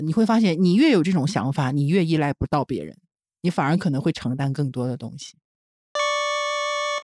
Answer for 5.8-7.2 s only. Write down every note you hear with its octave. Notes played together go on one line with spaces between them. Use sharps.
D5 C#6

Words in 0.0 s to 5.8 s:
你会发现，你越有这种想法，你越依赖不到别人，你反而可能会承担更多的东西。